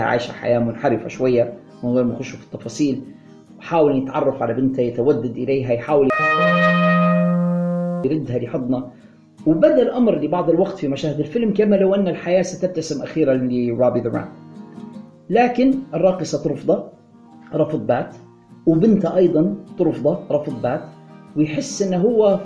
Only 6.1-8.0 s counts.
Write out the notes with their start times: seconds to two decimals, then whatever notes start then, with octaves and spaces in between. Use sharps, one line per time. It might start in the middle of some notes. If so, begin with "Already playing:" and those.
Already playing: D#5
6.19 D#3
6.38 F3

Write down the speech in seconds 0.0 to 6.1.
عايشة حياة منحرفة شوية من غير ما يخشوا في التفاصيل حاول يتعرف على بنته يتودد إليها يحاول